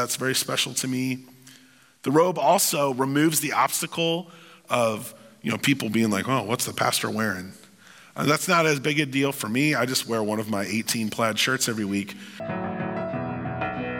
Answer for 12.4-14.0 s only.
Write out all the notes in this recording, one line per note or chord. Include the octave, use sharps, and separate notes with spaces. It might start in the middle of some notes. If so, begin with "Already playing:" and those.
Already playing: A1 E5
A2 F#3
A1
A2 F#3
F#1 E5
E2 B2
F#1
E2 B2
B1
B2 B3